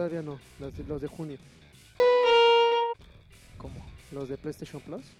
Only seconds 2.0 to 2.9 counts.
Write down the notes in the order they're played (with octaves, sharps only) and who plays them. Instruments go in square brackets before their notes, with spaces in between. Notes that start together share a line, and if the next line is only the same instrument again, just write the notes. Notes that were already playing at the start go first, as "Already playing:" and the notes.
Already playing: [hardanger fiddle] B4
A#4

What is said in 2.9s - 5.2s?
¿Cómo? Los de PlayStation Plus.